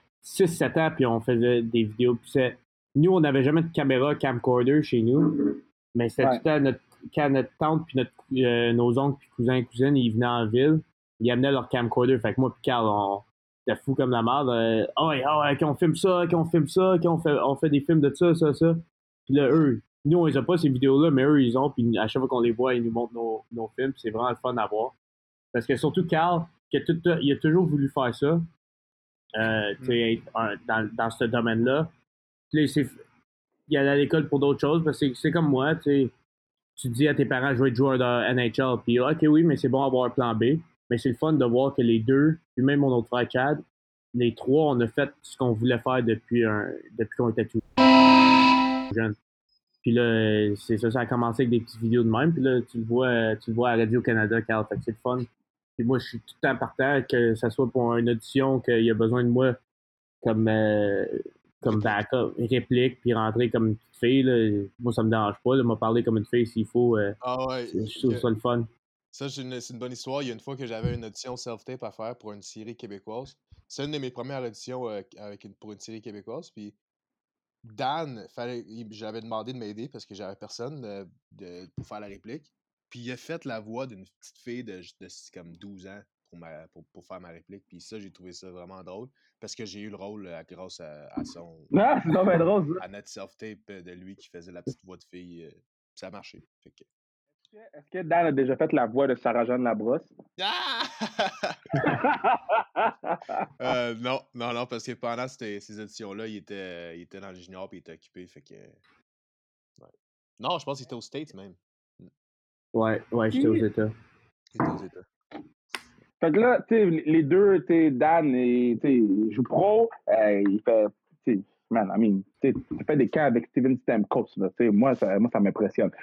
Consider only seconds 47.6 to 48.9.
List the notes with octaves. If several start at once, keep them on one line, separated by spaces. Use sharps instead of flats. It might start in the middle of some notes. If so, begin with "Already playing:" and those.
C4 D#4 E4 E5